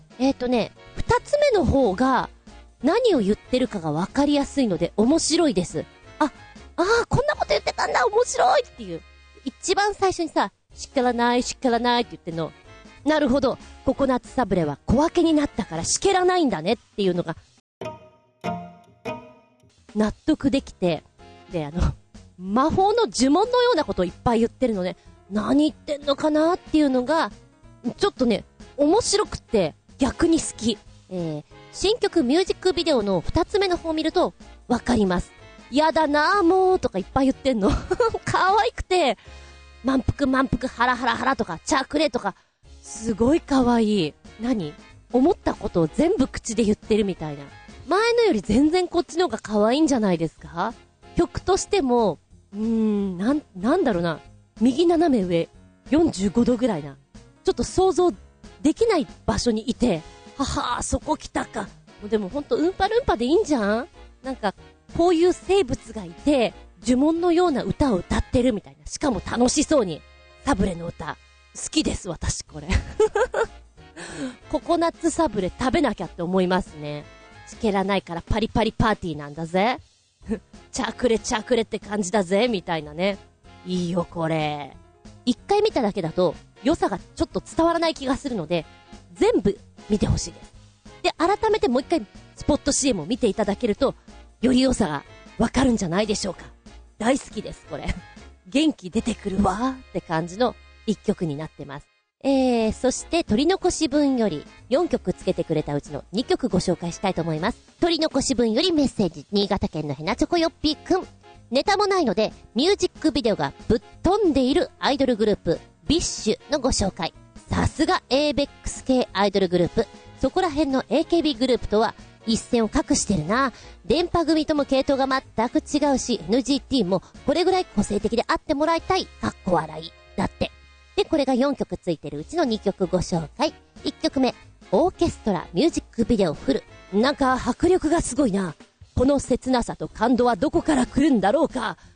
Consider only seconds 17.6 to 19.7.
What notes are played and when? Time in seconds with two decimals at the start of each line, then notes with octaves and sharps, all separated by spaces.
17.82 B1 D#4
18.44 F3 A3 D#4 F4
19.06 A3 B3 D#4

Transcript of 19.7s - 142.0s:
納得できて、で、あの、魔法の呪文のようなことをいっぱい言ってるのね。何言ってんのかなっていうのが、ちょっとね、面白くて逆に好き。えー、新曲ミュージックビデオの二つ目の方を見ると、わかります。やだなぁもうとかいっぱい言ってんの。可愛くて、満腹満腹ハラハラハラとか、チャークレとか、すごい可愛い。何？思ったことを全部口で言ってるみたいな。前のより全然こっちの方が可愛いんじゃないですか？曲としても、うーん、なん、なんだろうな。右斜め上、45度ぐらいな。ちょっと想像できない場所にいて、ははそこ来たか。でもほんと、うんぱるんぱでいいんじゃんなんか、こういう生物がいて、呪文のような歌を歌ってるみたいな。しかも楽しそうに。サブレの歌。好きです、私、これ。ココナッツサブレ食べなきゃって思いますね。チケらないからパリパリパーティーなんだぜ。チャクレチャクレって感じだぜ、みたいなね。いいよ、これ。一回見ただけだと、良さがちょっと伝わらない気がするので、全部見てほしいです。で、改めてもう一回、スポット CM を見ていただけると、より良さがわかるんじゃないでしょうか。大好きです、これ。元気出てくるわーって感じの一曲になってます。えー、そして取り残し分より4曲つけてくれたうちの2曲ご紹介したいと思います。取り残し分よりメッセージ、新潟県のヘナチョコヨッピーくん。ネタもないので、ミュージックビデオがぶっ飛んでいるアイドルグループ、BiSH のご紹介。さすが ABEX 系アイドルグループ。そこら辺の AKB グループとは 一線を画してるな。でんぱ組とも系統が全く違うし、NGT もこれぐらい個性的であってもらいたい。かっこ笑い。だって。で、これが4曲ついてるうちの2曲ご紹介。1曲目、オーケストラミュージックビデオフル。なんか迫力がすごいな。この切なさと感動はどこから来るんだろうか。